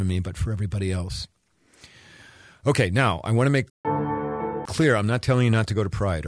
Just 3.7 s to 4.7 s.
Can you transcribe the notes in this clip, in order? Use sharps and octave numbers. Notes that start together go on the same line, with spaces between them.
D2 D3 A4
E3 A4